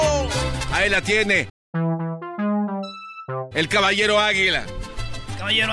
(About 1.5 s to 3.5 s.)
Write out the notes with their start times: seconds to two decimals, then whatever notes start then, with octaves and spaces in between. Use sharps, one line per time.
1.74 E3
1.99 E3
2.21 F4
2.38 G#3
2.67 G3
2.83 E6
3.28 C3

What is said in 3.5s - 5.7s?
el caballero águila. Caballero